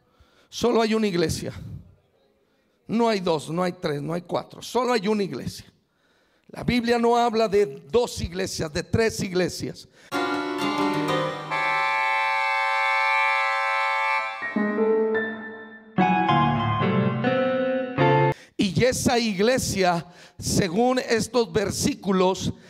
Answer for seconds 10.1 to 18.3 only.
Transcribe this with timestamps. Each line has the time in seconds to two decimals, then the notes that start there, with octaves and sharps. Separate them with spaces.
10.12 C#4 D4 F4 F#4 B4
10.34 E5
10.58 G#3 D4 F5 A5
10.78 G3 F#4
10.94 D#3
11.08 B3 C4 G4 D#5
11.51 C#5 E5 G5 A5 C6 D6
14.42 A#6
14.56 G#3
14.78 A3
15.15 A6
15.98 F#3 E4 F#5 G#5
16.29 D2 A#2 F5 G#5 C6
16.56 A2 C6
16.80 C3 F#3 G3 A3
17.24 B3 C4
17.98 C#3 C4 F4 A4